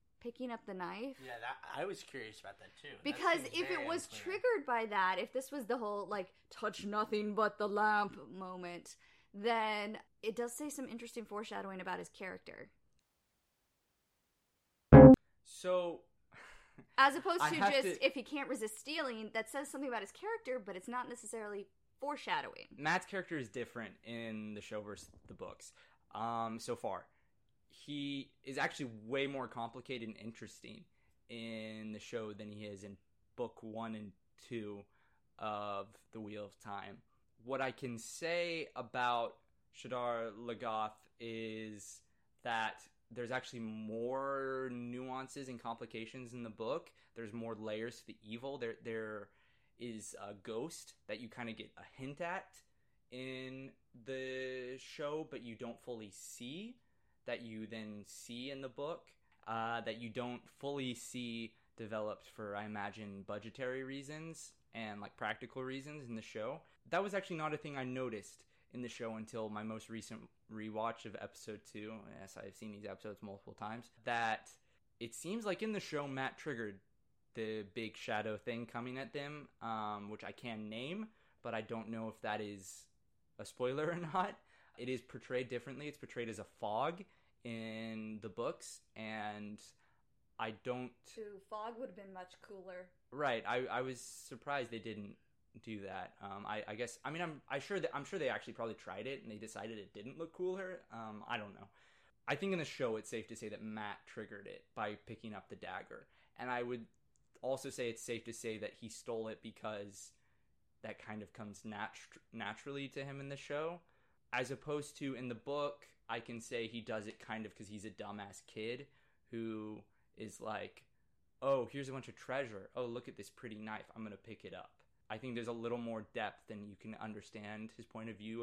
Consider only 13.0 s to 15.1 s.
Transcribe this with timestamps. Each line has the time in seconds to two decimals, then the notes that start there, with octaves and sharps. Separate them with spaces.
14.93 D2 C#3 C4